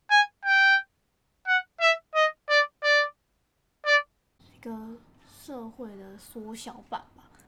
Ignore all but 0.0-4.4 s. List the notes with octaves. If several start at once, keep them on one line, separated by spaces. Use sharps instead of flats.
G#5
G5
F#5
E5
D#5
D5
D5
D5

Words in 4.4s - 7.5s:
个社会的缩小版吧。